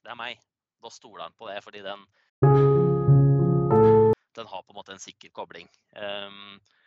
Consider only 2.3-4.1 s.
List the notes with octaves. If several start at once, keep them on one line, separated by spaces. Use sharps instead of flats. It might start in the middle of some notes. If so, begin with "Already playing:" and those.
C#3 G#4
F3
C#3
F3
A2 A4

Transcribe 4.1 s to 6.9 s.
den, har på en måte en sikker kobling. Um,